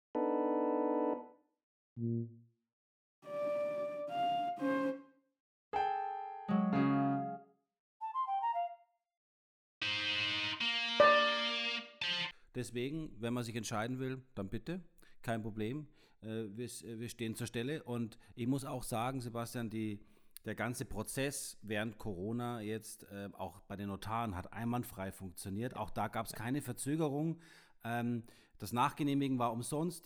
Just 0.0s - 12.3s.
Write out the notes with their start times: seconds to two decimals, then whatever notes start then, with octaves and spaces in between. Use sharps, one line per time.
0.15 B3 D4 D#4 A4 B4
1.98 A#2
3.28 D5
4.10 F5
4.58 C#4 C5
5.73 G#4 A4 G5
6.48 F#3 G#3
6.73 C#3 F#3 C#4 G#4 F5
8.01 A5
8.14 C6
8.27 G5
8.42 A#5
8.54 F5
9.82 D#4 C5
10.61 A#3
11.00 D5
12.02 C5 A5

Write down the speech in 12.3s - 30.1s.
Deswegen, wenn man sich entscheiden will, dann bitte kein Problem. Äh, wir, äh, wir, stehen zur Stelle. Und ich muss auch sagen, Sebastian, die, der ganze Prozess während Corona jetzt äh, auch bei den Notaren hat einwandfrei funktioniert. Auch da gab es keine Verzögerung. Ähm, das Nachgenehmigen war umsonst.